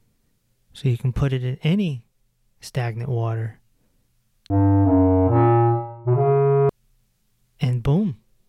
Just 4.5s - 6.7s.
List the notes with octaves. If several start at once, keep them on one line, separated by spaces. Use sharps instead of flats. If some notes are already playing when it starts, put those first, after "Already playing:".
Already playing: G2
F#2
A#2
B2
C#3